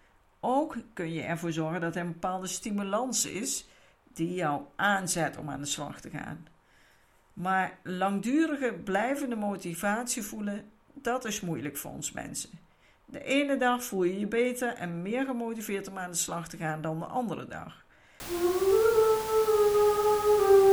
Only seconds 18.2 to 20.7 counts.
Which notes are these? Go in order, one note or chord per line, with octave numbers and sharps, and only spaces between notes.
F4
F#4
G4
A4
A#4
A4
G#4
G4
G4